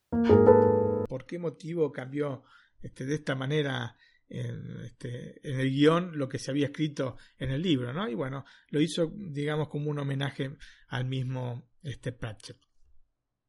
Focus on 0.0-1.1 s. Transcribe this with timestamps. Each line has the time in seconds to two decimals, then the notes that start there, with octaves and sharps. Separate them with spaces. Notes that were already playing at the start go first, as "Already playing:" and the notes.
0.12 A#3
0.29 G#2 G#4 A#4
0.47 A4 B4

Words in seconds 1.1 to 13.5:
¿por qué motivo cambió este, de esta manera en, este, en el guion lo que se había escrito en el libro, ¿no? Y bueno, lo hizo, digamos, como un homenaje al mismo este, Pratchett.